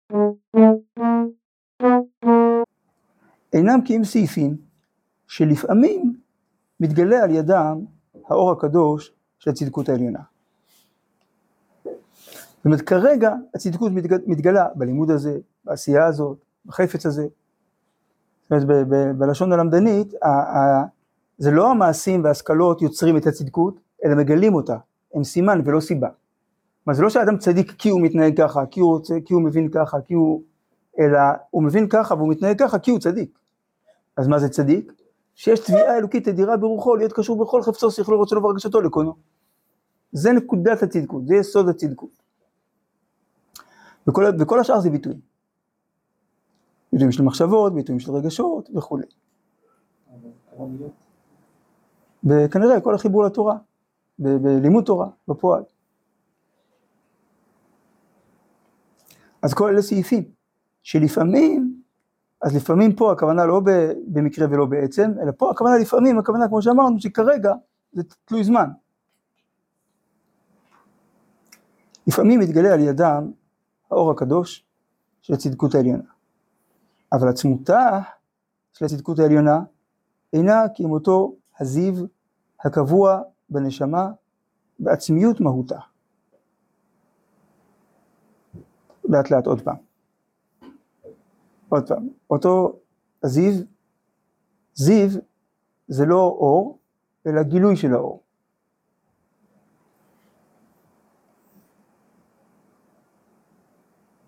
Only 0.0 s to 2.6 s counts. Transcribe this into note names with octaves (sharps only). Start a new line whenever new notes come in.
G#3
A3
A#3
B3
A#3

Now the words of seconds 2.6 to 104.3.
אינם כי הם סעיפים שלפעמים מתגלה על ידם האור הקדוש של הצדקות העליונה. זאת אומרת, כרגע הצדקות מתגלה, מתגלה בלימוד הזה, בעשייה הזאת, בחפץ הזה. זאת אומרת, ב- ב- בלשון הלמדנית, ה- ה- זה לא המעשים וההשכלות יוצרים את הצדקות, אלא מגלים אותה, הם סימן ולא סיבה. כלומר, זה לא שהאדם צדיק כי הוא מתנהג ככה, כי הוא רוצה, כי הוא מבין ככה, כי הוא... אלא הוא מבין ככה והוא מתנהג ככה כי הוא צדיק. אז מה זה צדיק? שיש תביעה אלוקית אדירה ברוחו להיות קשור בכל חפצו, שכלו, רצונו והרגשתו לקונו. זה נקודת הצדקות, זה יסוד הצדקות. וכל, וכל השאר זה ביטוי. ביטויים של מחשבות, ביטויים של רגשות וכולי. וכנראה כל החיבור לתורה, בלימוד תורה, בפועל. אז כל אלה סעיפים, שלפעמים, אז לפעמים פה הכוונה לא במקרה ולא בעצם, אלא פה הכוונה לפעמים, הכוונה כמו שאמרנו, שכרגע זה תלוי זמן. לפעמים מתגלה על ידם האור הקדוש של הצדקות העליונה. אבל עצמותה של הצדקות העליונה אינה אותו הזיו הקבוע בנשמה בעצמיות מהותה. לאט לאט עוד פעם. עוד פעם, אותו הזיו, זיו זה לא אור, אלא גילוי של האור.